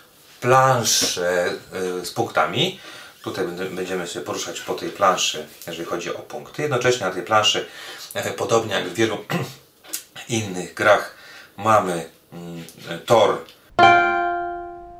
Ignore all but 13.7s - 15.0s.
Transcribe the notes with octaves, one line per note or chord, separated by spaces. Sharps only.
F4 G5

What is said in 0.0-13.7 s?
planszę e, z punktami. Tutaj będziemy się poruszać po tej planszy, jeżeli chodzi o punkty. Jednocześnie na tej planszy, e, podobnie jak w wielu innych grach, mamy mm, tor